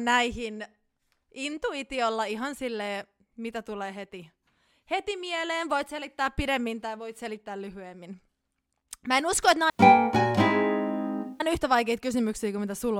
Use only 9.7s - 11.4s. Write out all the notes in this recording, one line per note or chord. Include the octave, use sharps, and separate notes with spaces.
A#3 A4 B4 G5 G#5
A#2 F#4 G#5
G#3 C4 D#4 E4 G#4